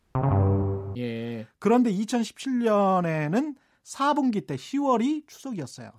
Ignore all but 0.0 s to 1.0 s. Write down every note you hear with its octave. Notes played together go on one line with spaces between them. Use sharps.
C3
C#3
G2